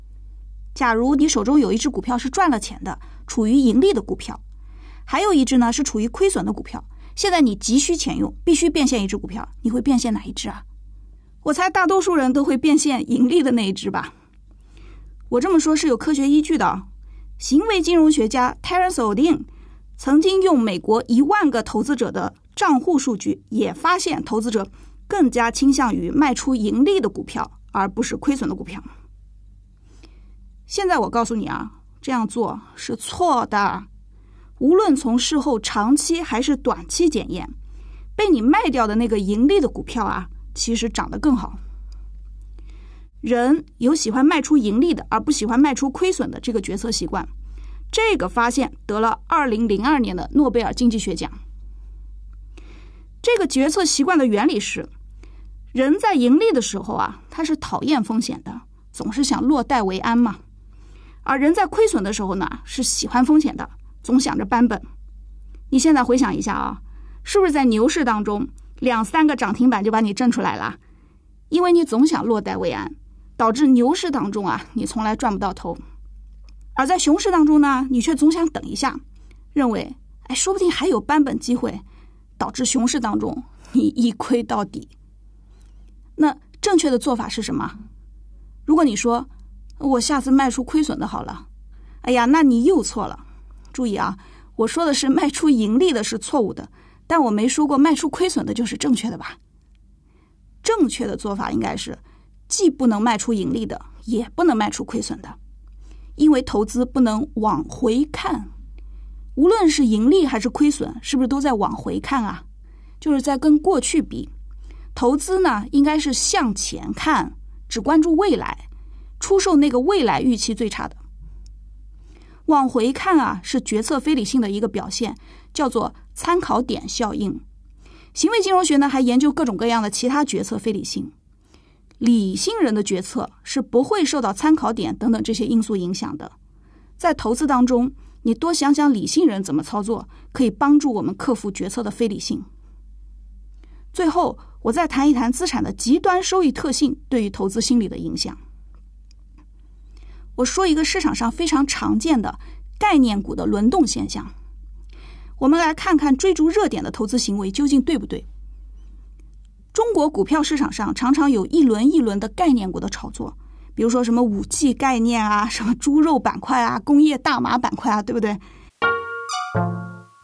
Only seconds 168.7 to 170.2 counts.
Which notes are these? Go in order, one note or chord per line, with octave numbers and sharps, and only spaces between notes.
A#4 C#6 F6
F#5 D6 D#6
A2 F3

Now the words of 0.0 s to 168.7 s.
假如你手中有一只股票是赚了钱的，处于盈利的股票，还有一只呢是处于亏损的股票，现在你急需钱用，必须变现一只股票，你会变现哪一只啊？我猜大多数人都会变现盈利的那一只吧。我这么说是有科学依据的。行为金融学家 Terence Odin 曾经用美国一万个投资者的账户数据，也发现投资者更加倾向于卖出盈利的股票，而不是亏损的股票。现在我告诉你啊，这样做是错的。无论从事后长期还是短期检验，被你卖掉的那个盈利的股票啊，其实涨得更好。人有喜欢卖出盈利的，而不喜欢卖出亏损的这个决策习惯。这个发现得了二零零二年的诺贝尔经济学奖。这个决策习惯的原理是：人在盈利的时候啊，他是讨厌风险的，总是想落袋为安嘛；而人在亏损的时候呢，是喜欢风险的，总想着扳本。你现在回想一下啊，是不是在牛市当中两三个涨停板就把你挣出来了？因为你总想落袋为安。导致牛市当中啊，你从来赚不到头；而在熊市当中呢，你却总想等一下，认为哎，说不定还有扳本机会，导致熊市当中你一亏到底。那正确的做法是什么？如果你说我下次卖出亏损的好了，哎呀，那你又错了。注意啊，我说的是卖出盈利的是错误的，但我没说过卖出亏损的就是正确的吧？正确的做法应该是。既不能卖出盈利的，也不能卖出亏损的，因为投资不能往回看。无论是盈利还是亏损，是不是都在往回看啊？就是在跟过去比。投资呢，应该是向前看，只关注未来，出售那个未来预期最差的。往回看啊，是决策非理性的一个表现，叫做参考点效应。行为金融学呢，还研究各种各样的其他决策非理性。理性人的决策是不会受到参考点等等这些因素影响的。在投资当中，你多想想理性人怎么操作，可以帮助我们克服决策的非理性。最后，我再谈一谈资产的极端收益特性对于投资心理的影响。我说一个市场上非常常见的概念股的轮动现象。我们来看看追逐热点的投资行为究竟对不对。中国股票市场上常常有一轮一轮的概念股的炒作，比如说什么五 G 概念啊，什么猪肉板块啊，工业大麻板块啊，对不对？